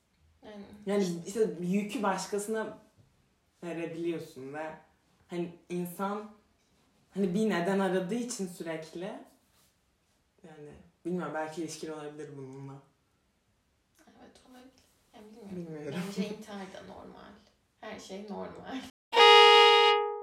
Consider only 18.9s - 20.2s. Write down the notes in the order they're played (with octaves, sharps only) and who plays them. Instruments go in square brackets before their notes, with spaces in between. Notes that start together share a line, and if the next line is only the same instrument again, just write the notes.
[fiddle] G#4 A#4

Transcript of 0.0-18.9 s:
Yani, Yani işte yükü başkasına verebiliyorsun ve hani insan hani bir neden aradığı için sürekli yani bilmiyorum belki ilişkili olabilir bununla. evet olabilir. Yani bilmiyorum. Bilmiyorum. Bence intihar da normal. Her şey normal.